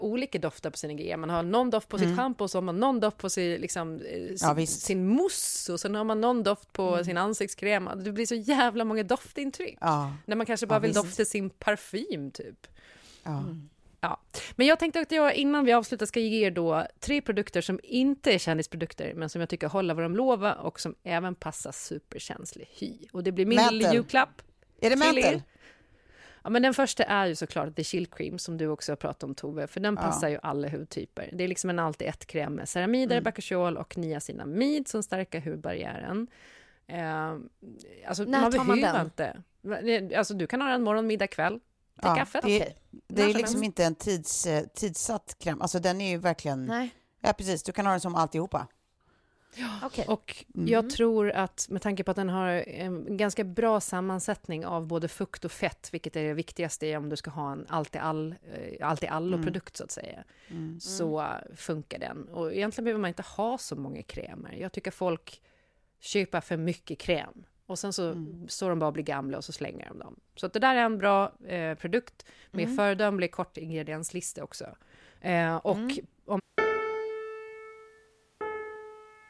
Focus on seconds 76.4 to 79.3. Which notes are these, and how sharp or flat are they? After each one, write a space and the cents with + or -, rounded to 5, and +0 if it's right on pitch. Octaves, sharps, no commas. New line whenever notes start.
A4 -10
A4 -40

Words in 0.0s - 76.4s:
olika dofter på sina grejer. Man har någon doft på sitt schampo, och så har man någon doft på sin, liksom, eh, sin, Ja, sin mousse, och sen har man någon doft på sin ansiktskräm. Det blir så jävla många doftintryck. Ja. När man kanske bara Ja, vill visst. dofta sin parfym, typ. Ja. Ja. Men jag tänkte att jag innan vi avslutar ska ge er då tre produkter som inte är kändisprodukter, men som jag tycker håller vad de lovar och som även passar superkänslig hy. Och det blir min lilla julklapp. Är det till er. Ja, men den första är ju såklart The Chill Cream som du också har pratat om Tove, för den passar ju alla hudtyper. Det är liksom en allt i ett-kräm med ceramider, bakuchiol och niacinamid som stärker hudbarriären. Eh, alltså, När man tar man den? inte. Alltså, du kan ha den morgon, middag, kväll till Ja, kaffet. det, det är liksom inte en tids, eh, tidssatt kräm. Alltså den är ju verkligen... Nej, Ja, precis. Du kan ha den som alltihopa. Okej. Och Mm. jag tror att med tanke på att den har en ganska bra sammansättning av både fukt och fett, vilket är det viktigaste om du ska ha en allt i all, eh, allt i Mm. så att säga, så eh, funkar den. Och egentligen behöver man inte ha så många krämer. Jag tycker folk köper för mycket kräm. Och sen så står de bara och blir gamla och så slänger de dem. Så att det där är en bra eh, produkt med Mm. föredömlig kort ingredienslista också. Eh, och om